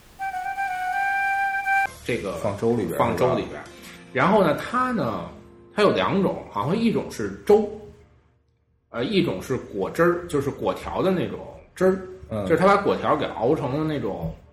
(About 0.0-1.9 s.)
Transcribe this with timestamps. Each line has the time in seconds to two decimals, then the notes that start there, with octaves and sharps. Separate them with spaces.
0.19 G5
0.32 F#5
0.45 G5
0.56 G5
0.68 F#5
0.93 G5
1.64 G5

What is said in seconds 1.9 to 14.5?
这个放粥里边放粥里边。然后呢，它呢，它有两种，好像一种是粥，呃，一种是果汁儿，就是果条的那种汁儿，嗯就是他把果条给熬成了那种。